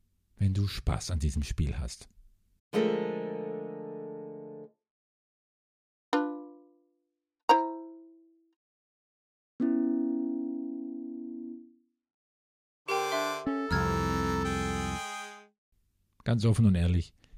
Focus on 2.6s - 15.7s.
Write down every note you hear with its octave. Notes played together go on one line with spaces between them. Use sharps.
D3 F3 G#3 A3 A4 A#4
D4 F4 B4
E4 C5 A#5
B3 C#4 E4
D3 G4 A#4 C5 G5 D6
D4 E5 C6
C#4 A4
C2 F2 E3 A#5 E6 F6 G#6
G#3 G#4 G5